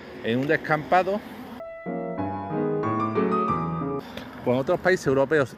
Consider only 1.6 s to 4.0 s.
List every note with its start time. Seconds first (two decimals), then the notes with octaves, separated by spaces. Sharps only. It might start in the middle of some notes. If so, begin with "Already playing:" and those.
Already playing: E5
1.86 F3 A#3 C#4
2.17 G2 G#5
2.50 D#3 G#3 B3
2.83 A2 C#6
3.00 D6
3.15 F#3 A3 C#4 D6
3.32 D#6
3.48 E2 D6
3.81 C#3